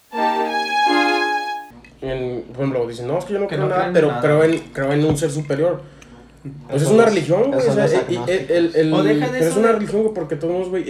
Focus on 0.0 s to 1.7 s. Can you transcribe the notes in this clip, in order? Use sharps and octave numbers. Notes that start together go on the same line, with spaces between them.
A#3 D#4 G4 A5
G#5
D4 F4 G#4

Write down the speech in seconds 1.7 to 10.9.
en. Por ejemplo, dicen, no, es que yo no Que creo en no nada, pero nada. creo, en, creo en un ser superior. Pues Eso es una religión, güey. eso O sea, el- el- O deja de pero es eso una de- religión, güey, porque todos, güey,